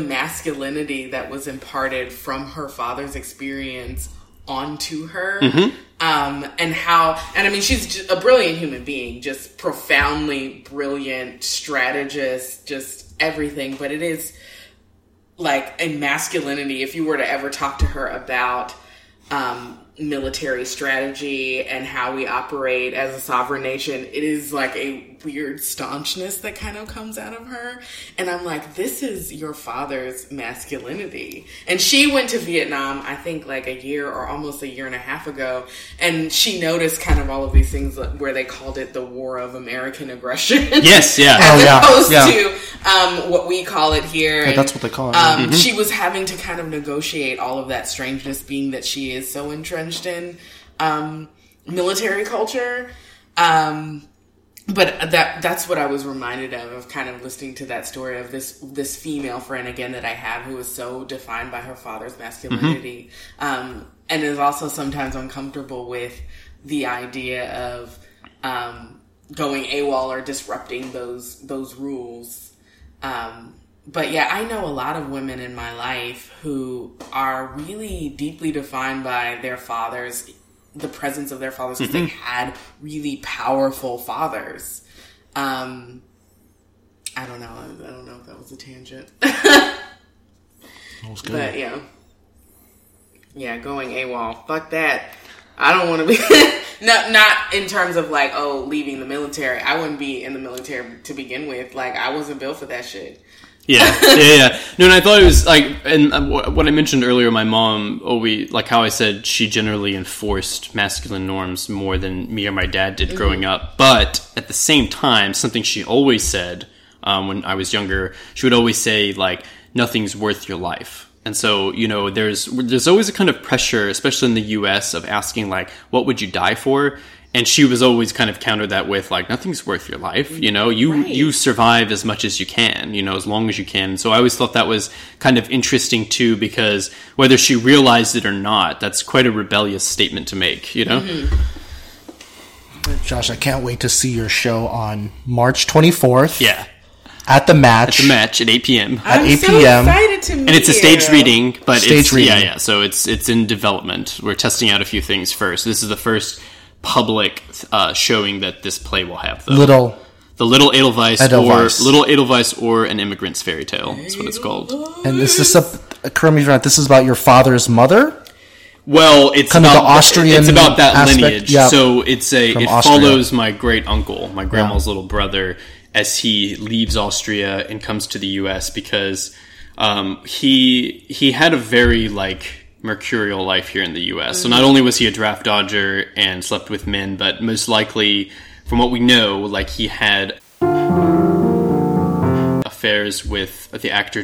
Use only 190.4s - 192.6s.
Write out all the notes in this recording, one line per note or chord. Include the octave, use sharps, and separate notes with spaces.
D3 F4
F2
F4
E4
G3
A#3
D3
F2
C3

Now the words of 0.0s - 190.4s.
masculinity that was imparted from her father's experience onto her um, and how and i mean she's a brilliant human being just profoundly brilliant strategist just everything but it is like a masculinity if you were to ever talk to her about um, military strategy and how we operate as a sovereign nation it is like a weird staunchness that kind of comes out of her and i'm like this is your father's masculinity and she went to vietnam i think like a year or almost a year and a half ago and she noticed kind of all of these things where they called it the war of american aggression yes, yeah. as Oh, yeah, opposed yeah. to um, what we call it here. And, that's what they call it, Um, yeah. She was having to kind of negotiate all of that strangeness, being that she is so entrenched in um, military culture. Um, but that that's what I was reminded of of kind of listening to that story of this this female friend again that I have who is so defined by her father's masculinity, um, and is also sometimes uncomfortable with the idea of um, going AWOL or disrupting those those rules. Um, but yeah, I know a lot of women in my life who are really deeply defined by their fathers, the presence of their fathers, because they had really powerful fathers. Um, I don't know. I don't know if that was a tangent. That was good. But yeah, yeah, going AWOL. Fuck that. I don't want to be. not not in terms of like oh leaving the military. I wouldn't be in the military to begin with. Like I wasn't built for that shit. Yeah, yeah, yeah. No, and I thought it was like, and uh, what I mentioned earlier, my mom always, like how I said, she generally enforced masculine norms more than me or my dad did growing up. But at the same time, something she always said um, when I was younger, she would always say like, "Nothing's worth your life." And so, you know, there's there's always a kind of pressure, especially in the U.S., of asking like, "What would you die for?" And she was always kind of countered that with like, "Nothing's worth your life." You know, you Right. you survive as much as you can, you know, as long as you can. So I always thought that was kind of interesting too, because whether she realized it or not, that's quite a rebellious statement to make, you know? Mm-hmm. Josh, I can't wait to see your show on March 24th Yeah. at the MATCH. At the MATCH at 8 p.m. At I'm 8 so p.m. excited to meet and it's a staged you. reading, but Staged it's, yeah, yeah. So it's it's in development. We're testing out a few things first. This is the first public uh, showing that this play will have. Though. Little the Little Edelweiss, Edelweiss. or Little Edelweiss or an Immigrant's Fairy Tale. That's what it's called. And is this a correct me if I'm wrong, This is about your father's mother. Well, it's Kind of the Austrian It's about that aspect, lineage. yeah. So it's a it Austria. follows my great uncle, my grandma's little brother, as he leaves Austria and comes to the U.S. because um, he he had a very like mercurial life here in the U.S. So mm-hmm. not only was he a draft dodger and slept with men, but most likely. From what we know, like he had